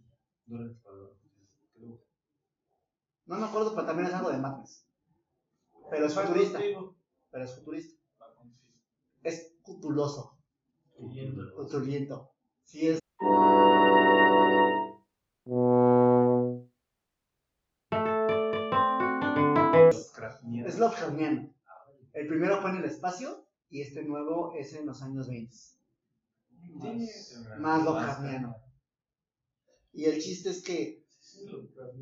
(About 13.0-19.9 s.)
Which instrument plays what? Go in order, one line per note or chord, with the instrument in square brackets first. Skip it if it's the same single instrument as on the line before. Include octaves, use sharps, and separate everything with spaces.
[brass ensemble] B1 G2 F#3 E4 F#4 A#5
[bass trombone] B2
[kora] A3
A4
D5
D5
C4
F#4
D4
D3
E4
E3